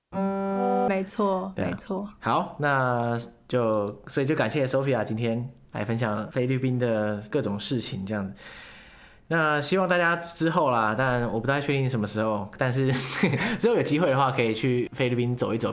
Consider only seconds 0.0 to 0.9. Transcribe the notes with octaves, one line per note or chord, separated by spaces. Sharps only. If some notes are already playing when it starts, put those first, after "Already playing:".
G3
B3